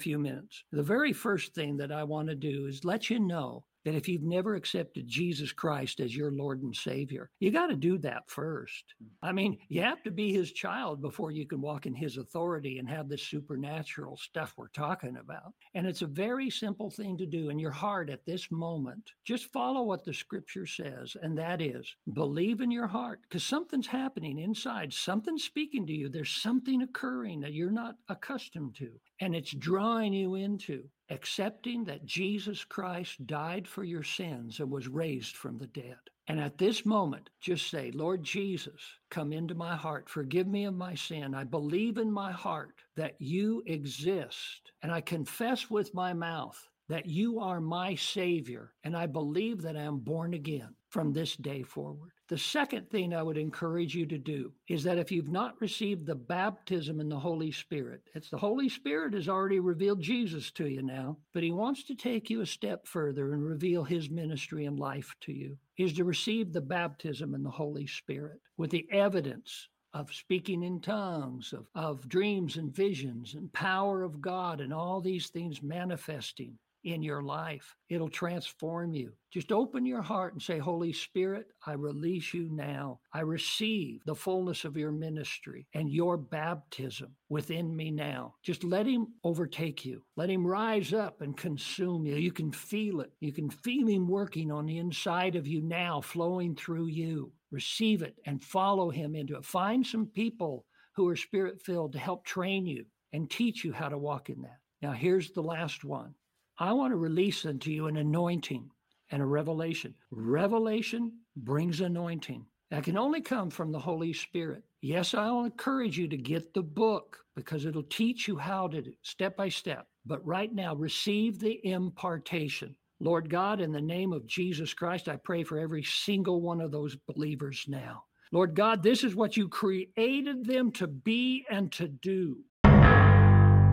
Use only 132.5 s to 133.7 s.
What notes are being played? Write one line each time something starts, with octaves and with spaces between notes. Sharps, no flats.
G1 C#2
G1 G2